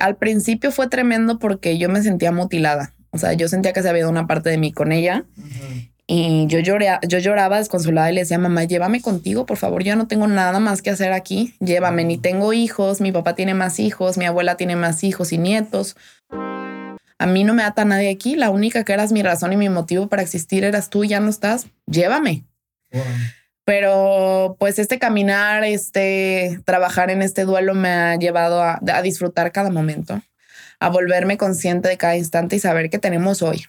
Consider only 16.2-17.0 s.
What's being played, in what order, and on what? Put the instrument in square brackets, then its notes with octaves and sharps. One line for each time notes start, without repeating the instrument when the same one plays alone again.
[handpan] G3 D#4 G4 A#4 [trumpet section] C4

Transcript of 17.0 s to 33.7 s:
a mí no me ata nadie aquí, la única que eras mi razón y mi motivo para existir eras tú, ya no estás, llévame. Pero pues este caminar, este trabajar en este duelo me ha llevado a, disfrutar cada momento, a volverme consciente de cada instante y saber que tenemos hoy,